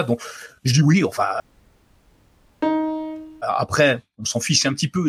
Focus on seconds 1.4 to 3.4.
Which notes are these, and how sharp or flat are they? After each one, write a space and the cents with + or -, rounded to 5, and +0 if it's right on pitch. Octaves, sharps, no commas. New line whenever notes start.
D#4 +15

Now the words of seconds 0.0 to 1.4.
Donc je dis oui enfin